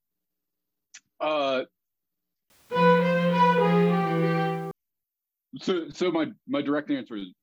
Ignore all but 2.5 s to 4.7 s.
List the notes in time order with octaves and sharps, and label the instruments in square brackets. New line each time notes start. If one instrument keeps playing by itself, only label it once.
[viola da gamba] F3 [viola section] B4
[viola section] C5
[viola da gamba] F3
[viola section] B4
[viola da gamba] F3 [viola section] G#4
[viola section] G4
[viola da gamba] E3
[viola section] G4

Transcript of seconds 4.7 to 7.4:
so so my my direct answer is